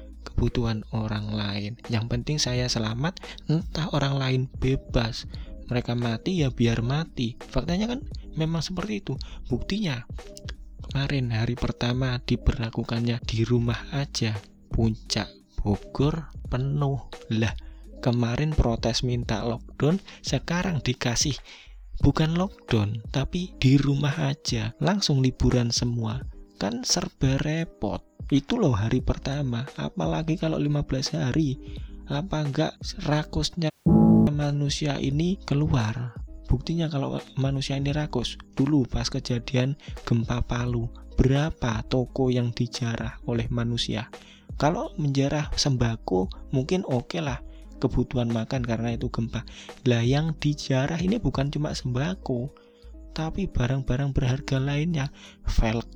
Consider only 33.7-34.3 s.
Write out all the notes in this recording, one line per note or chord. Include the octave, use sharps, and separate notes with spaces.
A1 A2 E3 A3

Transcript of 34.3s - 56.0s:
manusia ini keluar? Buktinya kalau manusia ini rakus dulu pas kejadian gempa Palu berapa toko yang dijarah oleh manusia? Kalau menjarah sembako mungkin oke okay lah kebutuhan makan karena itu gempa. Lah yang dijarah ini bukan cuma sembako tapi barang-barang berharga lainnya. Velg